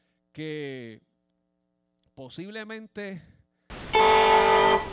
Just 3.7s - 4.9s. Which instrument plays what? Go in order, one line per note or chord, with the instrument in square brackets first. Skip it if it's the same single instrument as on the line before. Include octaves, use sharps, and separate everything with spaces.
[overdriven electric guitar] G3 A4